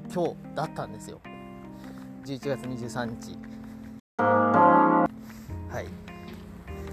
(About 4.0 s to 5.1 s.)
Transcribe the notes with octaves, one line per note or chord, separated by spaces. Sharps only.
G#2 A#3
F3 G#3 C#4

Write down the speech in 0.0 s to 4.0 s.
今日だったんですよ。11月23日。